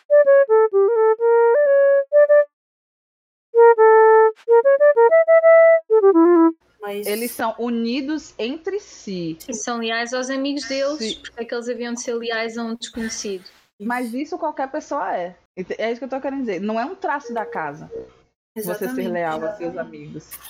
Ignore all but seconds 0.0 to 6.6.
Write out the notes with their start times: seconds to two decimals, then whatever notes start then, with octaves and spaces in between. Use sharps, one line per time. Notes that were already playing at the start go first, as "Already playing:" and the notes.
0.10 D5
0.26 C#5
0.49 A4
0.73 G4
0.88 A#4
0.96 A4
1.20 A#4
1.55 D5
1.66 C#5
2.13 D5
2.29 D5
3.55 A#4
3.77 A4
4.48 A#4
4.64 C#5
4.80 D5
4.96 A#4
5.11 E5
5.27 E5
5.42 E5
5.90 A4
6.02 G4
6.14 E4
6.25 F4
6.36 E4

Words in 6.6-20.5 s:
mas... Eles são unidos entre si. E são leais aos amigos deles, Sim. porque é que eles haviam de ser leais a um desconhecido. Mas isso qualquer pessoa é. É isso que eu tô querendo dizer. Não é um traço da casa. Exatamente. Você ser leal aos seus amigos.